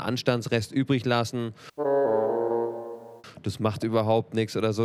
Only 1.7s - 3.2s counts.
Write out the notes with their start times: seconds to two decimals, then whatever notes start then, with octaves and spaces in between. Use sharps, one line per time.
1.78 D3
1.84 C#3
2.06 A2
2.27 A#2
2.49 A#2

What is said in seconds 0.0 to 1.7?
Anstandsrest übrig lassen,